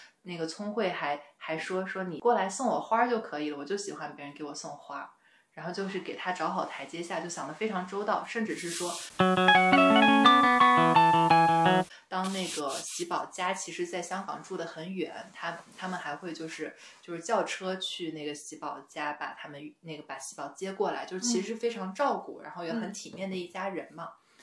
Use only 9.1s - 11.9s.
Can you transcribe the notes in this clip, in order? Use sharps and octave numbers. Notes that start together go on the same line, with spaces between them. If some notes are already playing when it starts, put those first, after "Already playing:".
F#3
F#3
G#5
F#3 F#5
C#4 F#5
E5
A3
F#5
G#5
C#4
B3 D6
B3
B3 C#6
E3
E3 A5
E3
E3 G#5
E3
F#3